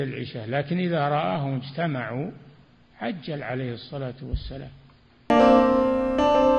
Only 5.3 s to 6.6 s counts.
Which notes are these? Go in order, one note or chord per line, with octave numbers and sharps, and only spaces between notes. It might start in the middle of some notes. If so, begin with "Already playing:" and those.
Already playing: A#3 D4
C4
D4
C4